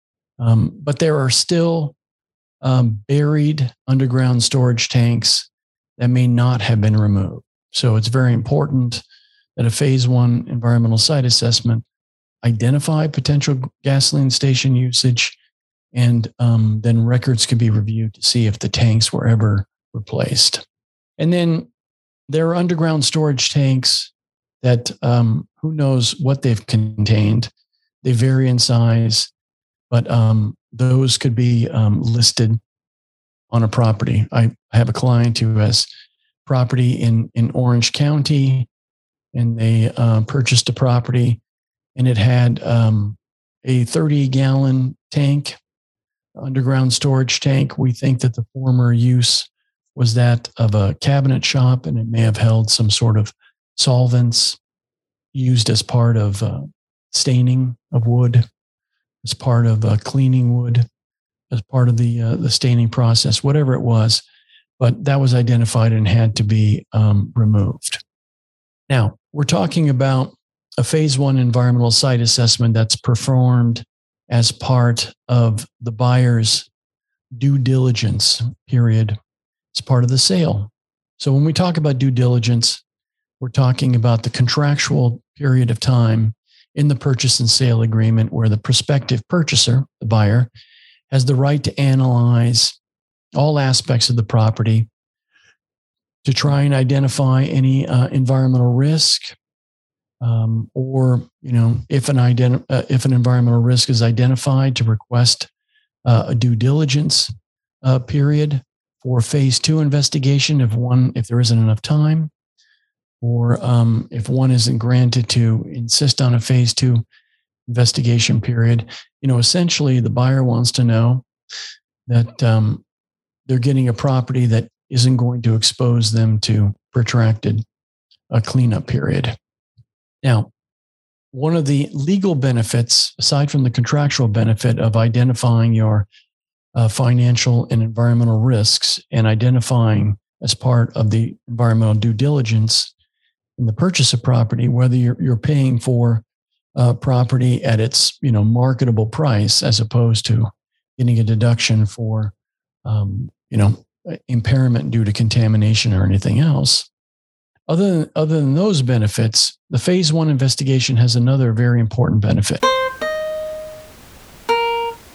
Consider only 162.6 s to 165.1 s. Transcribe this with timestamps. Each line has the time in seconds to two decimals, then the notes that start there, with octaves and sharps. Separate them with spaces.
162.63 C5
163.01 D#5
164.49 A#4